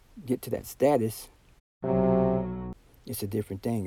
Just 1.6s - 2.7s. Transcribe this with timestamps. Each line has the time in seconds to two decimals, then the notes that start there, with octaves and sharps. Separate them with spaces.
1.84 B1 C3 F#3